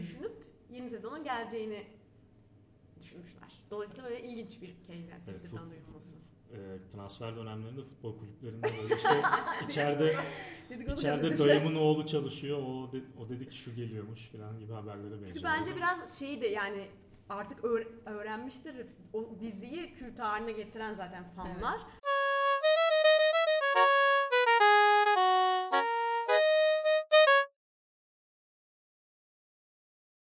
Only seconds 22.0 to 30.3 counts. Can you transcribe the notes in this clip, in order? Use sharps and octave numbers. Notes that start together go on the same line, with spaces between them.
C#5
D#5
E5
D#5
D#5
D#5
E5
D#5
C#5
F#4 A#4 C#5
B4
A#4
G#4
G#4
F#4
C#4 F#4 A#4
G#4 B4 D#5
D#5
D#5
C#5